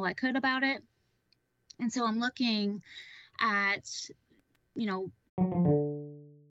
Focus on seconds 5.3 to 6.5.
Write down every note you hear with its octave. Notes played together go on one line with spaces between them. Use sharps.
F#3
F3
D3